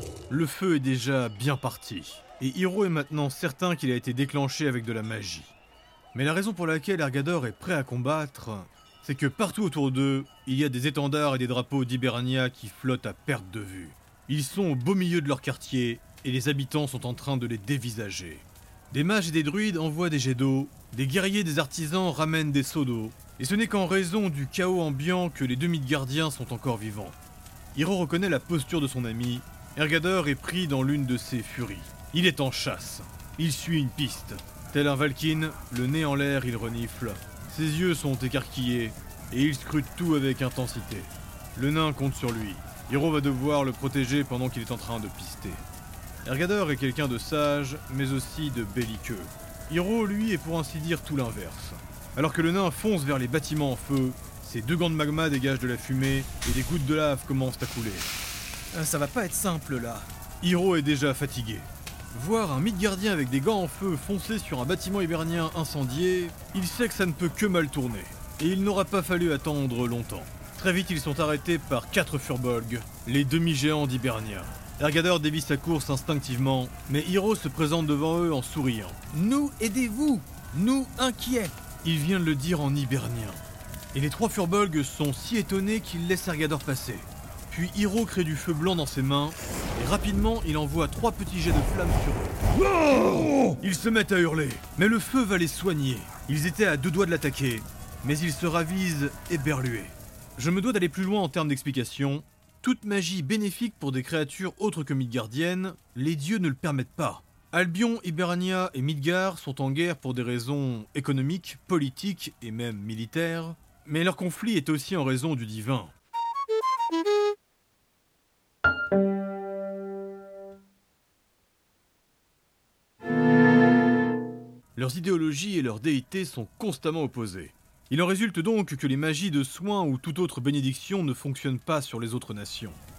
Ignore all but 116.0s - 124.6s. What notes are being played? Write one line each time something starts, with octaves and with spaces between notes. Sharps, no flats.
A#5
C#6
A4
C6
A#5
E4
G#4
F6
G3
B2 D#3 A#3 B3 F4 A4